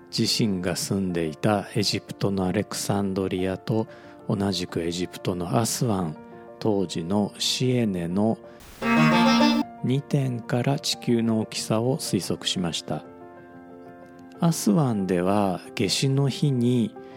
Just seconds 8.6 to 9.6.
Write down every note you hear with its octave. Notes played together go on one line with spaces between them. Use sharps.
C3 A#3
D#3
F3 A#3
C4
D4